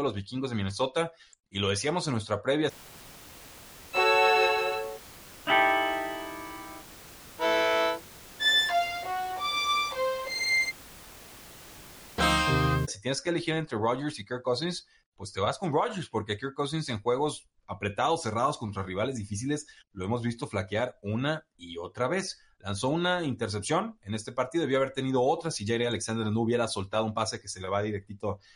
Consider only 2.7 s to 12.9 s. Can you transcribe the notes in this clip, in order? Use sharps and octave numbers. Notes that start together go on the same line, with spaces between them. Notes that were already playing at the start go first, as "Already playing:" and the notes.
F#4 A4 C#5 E6
D#4 E4 G4 A4
E4 A4 B4
A6
F5
F#4
D6
C5
C7
D2 F3 A#3 C4 D#4 C5 E6
D#2 C3 D#3